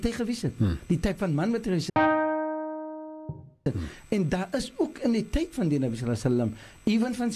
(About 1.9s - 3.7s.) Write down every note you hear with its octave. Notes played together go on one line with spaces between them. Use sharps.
D#4 G5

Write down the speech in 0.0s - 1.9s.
hy gewees het. Hmm. Die tyd van man wat hy is.